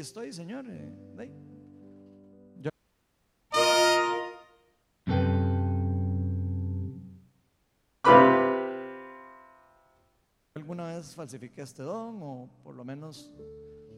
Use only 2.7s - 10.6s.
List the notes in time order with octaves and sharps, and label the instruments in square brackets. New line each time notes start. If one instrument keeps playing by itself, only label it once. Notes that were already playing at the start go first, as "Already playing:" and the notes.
[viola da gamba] F4 A#4 [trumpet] D#5
[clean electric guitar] F#2 C3 A4 B4 G5
[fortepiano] C3 F4 G4 B4 B5 D6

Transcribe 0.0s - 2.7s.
estoy, Señor. Eh, yo